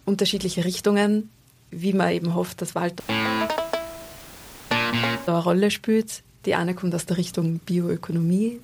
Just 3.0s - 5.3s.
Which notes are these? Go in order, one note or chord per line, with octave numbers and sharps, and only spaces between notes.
A2 C#4
C4
E4
D#4
E4
E4
A#2 D4
A#2
C#4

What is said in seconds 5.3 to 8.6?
da eine Rolle spielt. Die eine kommt aus der Richtung Bioökonomie,